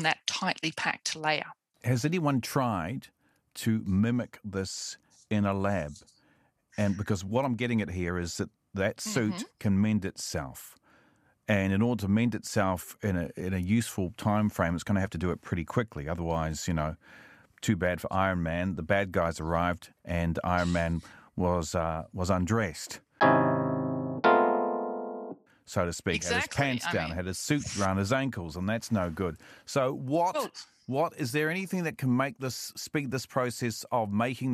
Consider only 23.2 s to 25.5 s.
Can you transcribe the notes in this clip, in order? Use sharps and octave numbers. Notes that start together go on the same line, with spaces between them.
G#1 C3 C#4 D#4 E4 G#5
G#3 A3 B3 C4 F4 A#4